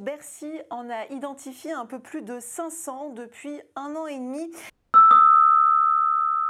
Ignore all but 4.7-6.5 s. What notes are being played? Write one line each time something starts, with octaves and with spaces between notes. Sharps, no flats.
E6
D#6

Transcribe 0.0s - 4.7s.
Bercy en a identifié un peu plus de 500 depuis un an et demi.